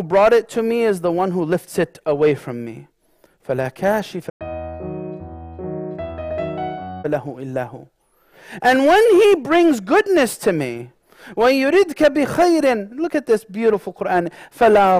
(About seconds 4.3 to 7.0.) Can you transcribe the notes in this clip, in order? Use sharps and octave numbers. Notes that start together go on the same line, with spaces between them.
E2 D#5
D#3 F#3
E2
D#3 F#3
E2 E5
D#5
D#5
D#3 F#3 E5
F#5
F#2